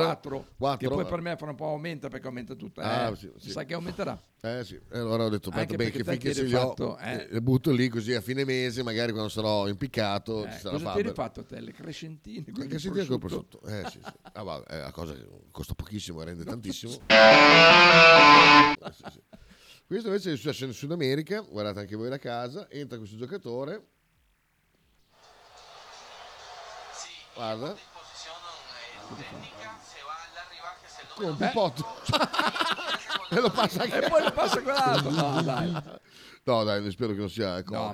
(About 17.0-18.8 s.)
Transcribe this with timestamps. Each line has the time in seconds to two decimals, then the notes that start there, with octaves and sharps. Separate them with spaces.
17.10 A2
17.31 D3
17.51 E3
17.70 F3
17.90 E3
18.16 D3
18.34 E3
18.43 D3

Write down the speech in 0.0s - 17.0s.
4 Quattro. che poi per me fra un po' aumenta perché aumenta tutto. Ah, eh. sì, sì. Sa che aumenterà. Eh sì, e allora ho detto, beh, perché che finché ti eri li ho, fatto, eh. le butto lì così a fine mese, magari quando sarò impiccato Eh, ci sarà cosa ti Faber. eri fatto te? Le crescentine? con Che il sentire col prosciutto? prosciutto. Eh, sì, sì. Ah, va, è una cosa che costa pochissimo, rende tantissimo.